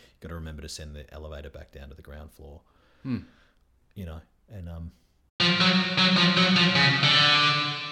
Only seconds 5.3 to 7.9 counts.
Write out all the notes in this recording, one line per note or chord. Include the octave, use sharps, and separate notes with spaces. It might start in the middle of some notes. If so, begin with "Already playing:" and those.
F3
F#3
F#3
F3
F#3
F3
C#3
D3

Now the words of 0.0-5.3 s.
got to remember to send the elevator back down to the ground floor. Mm. you know and um